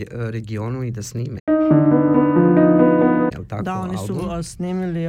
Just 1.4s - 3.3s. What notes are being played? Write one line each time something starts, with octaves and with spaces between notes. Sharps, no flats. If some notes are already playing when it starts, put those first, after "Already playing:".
D#4
D3
B3
B3
F3
D#4
B3
B3